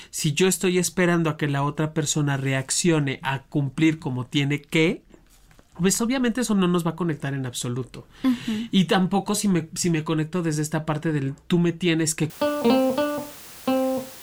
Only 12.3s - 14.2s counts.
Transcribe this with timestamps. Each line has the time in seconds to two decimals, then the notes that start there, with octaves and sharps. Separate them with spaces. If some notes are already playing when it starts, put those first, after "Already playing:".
12.42 D4
12.65 A#3
12.70 C4
12.98 D4
13.68 C4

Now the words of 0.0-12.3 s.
Si yo estoy esperando a que la otra persona reaccione a cumplir como tiene que, pues obviamente eso no nos va a conectar en absoluto. Uh -huh. Y tampoco si me, si me conecto desde esta parte del tú me tienes que